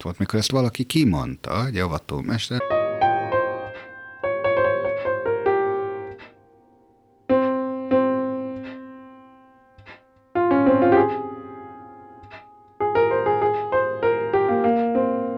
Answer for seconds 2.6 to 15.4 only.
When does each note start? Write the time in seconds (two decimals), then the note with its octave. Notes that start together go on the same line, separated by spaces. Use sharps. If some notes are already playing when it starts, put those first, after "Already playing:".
Already playing: C#5
2.70 D#5
3.01 G5
3.32 C5
4.23 C#5
4.44 C#5
4.57 C5
4.64 C#5
4.84 C#5
5.05 C5
5.26 A#4
5.46 G4
7.29 C4
7.91 C4
10.35 F4
10.51 C#4
10.66 C4
10.82 F4
10.92 G4
10.97 G#4
12.80 G#4
12.95 A#4
13.11 C5
13.26 G#4
13.42 G#4
13.72 C5
14.03 A#4
14.33 G4
14.48 A#3
14.64 A#3
14.95 C4